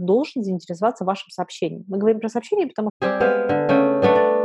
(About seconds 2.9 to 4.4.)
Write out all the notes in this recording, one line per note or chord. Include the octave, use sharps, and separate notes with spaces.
G3 C4 G4 G#4
G#3 B3 C5 F5
D3
C#3 A3 G5
A3 B3 D4
D5